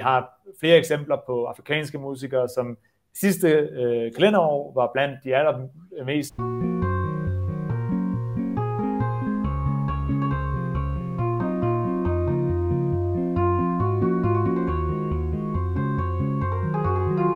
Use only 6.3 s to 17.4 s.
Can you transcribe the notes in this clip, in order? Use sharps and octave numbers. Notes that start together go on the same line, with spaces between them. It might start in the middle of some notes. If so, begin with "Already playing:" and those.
A#2 F#4
F3 A#3
F#2 C5
D#3 F#3
F#2
D#3 F#3
A#2 A#4
F#3 A#3 C#4
A#2
F#3 A#3 C#4
A#2 G#4
G#3 C4 A#4
A#2 C5
C4
G#3
C#2 C#5
C#3 G#3 C#4
C#2 C#5
C#3 G#3 C#4
C#5
C#2 C5
C3 F3
C#2 C#5
C3 F3
A#2 F4
F#3 C4 D#4
A#2 F4
F#3 C4
F2 D#4
C#3 F3 A#3 D#4
F2
C#3 F3 A#3
F#2
F3 C4
F#2 F4
F3 C4
G#2 F#4
F3 A#3 C#4 F#4
G#2 F4
F#4
F3 A#3 C#4 F#4
C5
D#2 C#5
D#3 G#3
D#2
D#3 G#3
F2 C5
C#3 G#3 C#4 C5
F2 C#5
C#3 G#3 C#4
F#2 C5
A#4
D#3 F#3
G#4
F#2 F#4
G#4
D#3 F#3
F4